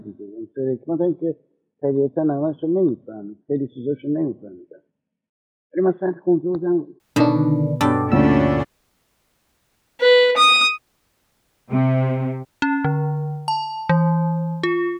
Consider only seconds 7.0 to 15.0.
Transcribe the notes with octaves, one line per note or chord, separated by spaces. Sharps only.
B2 D3 D#3 D4
G2 B2 A4 D5 G5
D2 A#2 A3 C#4 D4 E6
B4
D#6
C3
C#4
D3
A5
E3
F4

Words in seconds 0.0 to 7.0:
دیگه. این سیر حکمت هم که طبیعتا همش رو نمی‌فهمید. خیلی چیزاش رو نمیفهمیدن. ولی مثلا خونده بودم